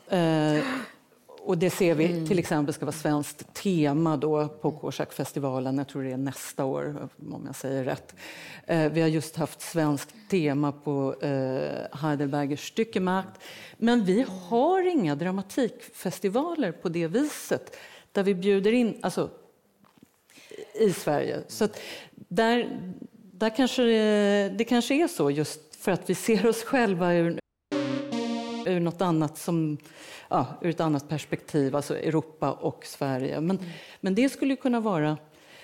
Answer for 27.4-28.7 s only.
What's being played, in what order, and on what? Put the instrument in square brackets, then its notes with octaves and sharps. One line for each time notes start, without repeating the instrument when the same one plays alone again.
[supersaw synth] C3 [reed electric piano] D4 C#5
[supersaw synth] A#3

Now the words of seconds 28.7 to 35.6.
ur något annat som, ja, ur ett annat perspektiv, alltså Europa och Sverige. Men, mm. men det skulle kunna vara